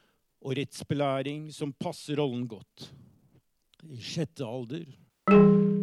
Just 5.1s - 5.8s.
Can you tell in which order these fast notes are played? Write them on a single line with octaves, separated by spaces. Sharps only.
G3 G#4 E3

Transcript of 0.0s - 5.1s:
og rettsbelæring som passer rollen godt. I sjette alder,